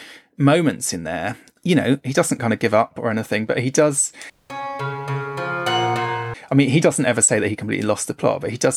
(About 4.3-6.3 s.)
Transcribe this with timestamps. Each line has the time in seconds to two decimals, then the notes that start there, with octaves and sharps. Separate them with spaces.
4.50 C#4
4.79 C#3
5.08 C#3
5.37 F3
5.66 A#2 F#5
5.96 A#2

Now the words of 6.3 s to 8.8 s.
I mean, he doesn't ever say that he completely lost the plot, but he does